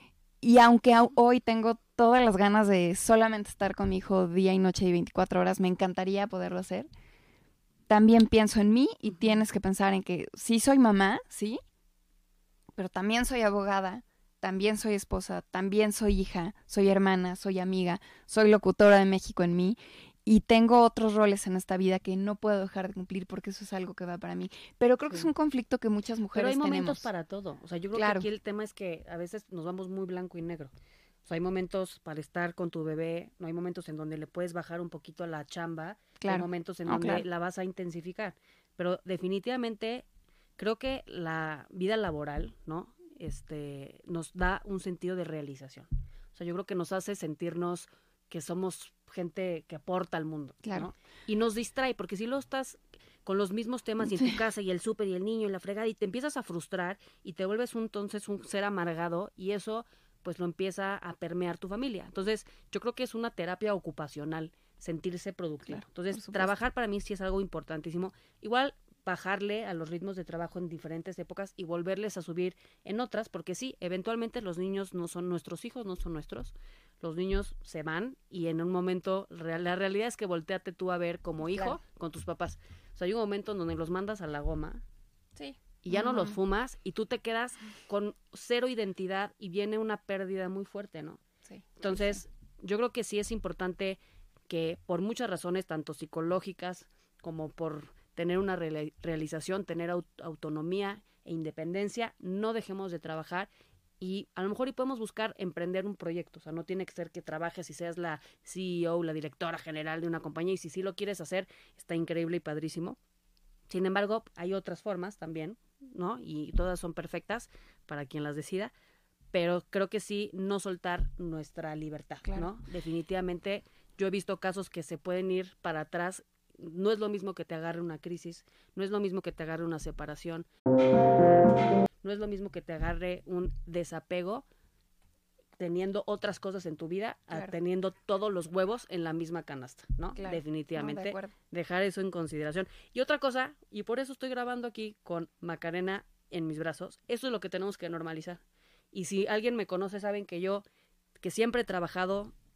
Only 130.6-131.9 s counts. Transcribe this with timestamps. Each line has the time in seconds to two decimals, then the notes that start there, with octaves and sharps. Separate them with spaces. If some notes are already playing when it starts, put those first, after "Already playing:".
130.66 C3
130.93 A#3
131.19 F3
131.44 A#3
131.71 G3